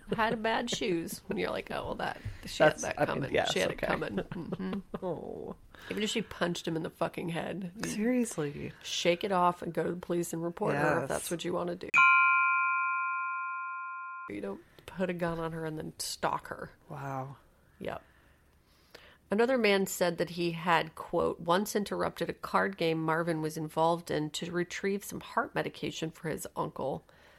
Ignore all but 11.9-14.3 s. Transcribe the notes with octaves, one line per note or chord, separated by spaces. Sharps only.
C6 F6 D7 D#7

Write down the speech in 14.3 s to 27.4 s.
You don't put a gun on her and then stalk her. Wow. Yep. Another man said that he had, quote, once interrupted a card game Marvin was involved in to retrieve some heart medication for his uncle.